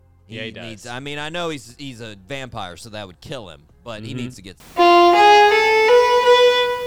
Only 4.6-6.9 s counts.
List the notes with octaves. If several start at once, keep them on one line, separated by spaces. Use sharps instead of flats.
F4
G#4
A4
B4
B4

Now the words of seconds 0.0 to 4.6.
Yeah, he does. Needs, I mean, I know he's he's a vampire, so that would kill him, but he needs to get